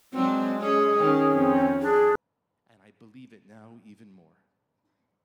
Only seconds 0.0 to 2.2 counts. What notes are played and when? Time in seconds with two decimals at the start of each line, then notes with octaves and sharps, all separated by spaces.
0.12 F#3 G#3 C4 D4
0.60 C#4 G#4
0.99 D#3 C#4
1.31 F2 C4
1.82 D4 G#4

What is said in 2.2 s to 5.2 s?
and I believe it now even more.